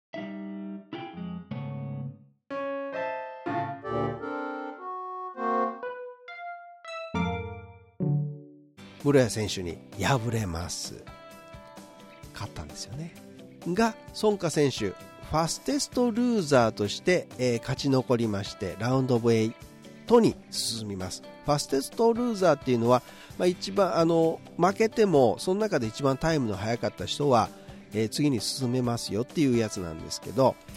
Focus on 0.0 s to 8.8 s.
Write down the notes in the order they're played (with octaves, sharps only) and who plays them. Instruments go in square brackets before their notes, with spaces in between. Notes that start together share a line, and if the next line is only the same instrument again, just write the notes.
[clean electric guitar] G3 D#4 E5
E4 F4 G#4 F#5 G5
F2 G#3
G#2 C#3 A3 B3 C#5
[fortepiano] C#4
C5 D#5 E5 A5
A2 C#3 F4
[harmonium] D2 A#2 G4 A4 D5
C4 D4 A4 A#4
F#4
A#3 C4 F#4 C5
[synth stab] B4
F5
E5 E6
F2 G#2 A4 A#4 F5 D6
D3 F#3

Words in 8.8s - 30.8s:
ムルヤ選手に敗れます。勝ったんですよね。がソンカ選手ファステストルーザーとして、えー、勝ち残りましてラウンドオブエイ 8に進みます。ファステストルーザーっていうのは、まあ、一番あの負けてもその中で一番タイムの速かった人は、えー、次に進めますよっていうやつなんですけど